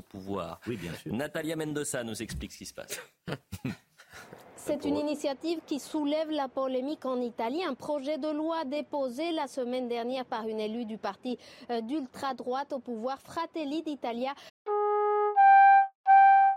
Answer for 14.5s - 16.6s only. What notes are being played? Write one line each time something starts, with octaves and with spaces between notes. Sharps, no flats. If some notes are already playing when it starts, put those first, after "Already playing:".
G#4
G5
G5